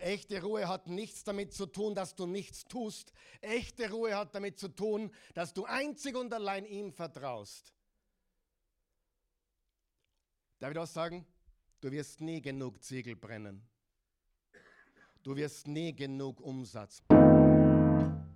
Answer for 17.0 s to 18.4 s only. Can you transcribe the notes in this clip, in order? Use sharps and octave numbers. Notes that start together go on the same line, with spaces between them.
F2 D#3 F3 A3 B3 D#4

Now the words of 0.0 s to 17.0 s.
echte Ruhe hat nichts damit zu tun, dass du nichts tust. Echte Ruhe hat damit zu tun, dass du einzig und allein ihm vertraust. Darf ich auch sagen? Du wirst nie genug Ziegel brennen. Du wirst nie genug Umsatz